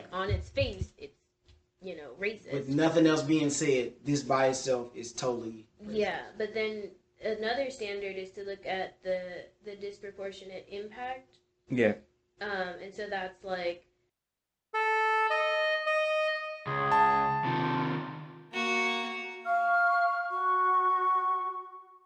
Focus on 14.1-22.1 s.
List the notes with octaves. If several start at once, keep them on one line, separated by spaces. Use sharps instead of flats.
A4
D#5
D#5
C#2 G#4
A5
C3 D#3 F4
A#3 F#4
F5 C#6 F6
F#4 C#6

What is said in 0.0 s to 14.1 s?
Like on its face, it's you know racist. with nothing else being said, this by itself is totally Yeah, but then another standard is to look at the the disproportionate impact. Yeah. Um, and so that's like,